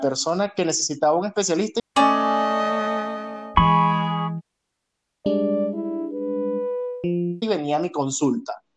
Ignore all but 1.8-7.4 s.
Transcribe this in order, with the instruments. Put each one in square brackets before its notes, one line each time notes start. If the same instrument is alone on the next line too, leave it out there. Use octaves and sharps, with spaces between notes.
[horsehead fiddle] A3 D#5 [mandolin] C#4 D5
[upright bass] E3 [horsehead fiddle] G#3 [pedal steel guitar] G#4 B5 C#6
[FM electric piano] G3 G#3 D4 [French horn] D5
[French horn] E4
B4
[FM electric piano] F3